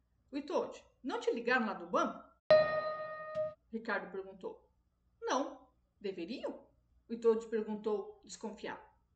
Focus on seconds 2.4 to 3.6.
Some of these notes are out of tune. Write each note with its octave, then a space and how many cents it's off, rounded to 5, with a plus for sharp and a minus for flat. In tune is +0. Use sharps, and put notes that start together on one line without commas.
D#5 -10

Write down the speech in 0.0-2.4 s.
O Itode, não te ligaram lá do banco?